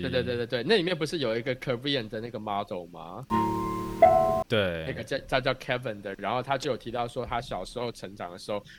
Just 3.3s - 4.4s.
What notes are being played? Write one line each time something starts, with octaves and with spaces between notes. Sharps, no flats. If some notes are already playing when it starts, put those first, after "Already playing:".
Already playing: A2 F#3 A#5 C6
E5 F#5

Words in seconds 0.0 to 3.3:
对对对对对，那里面不是有一个 Korean 的那个 model 吗？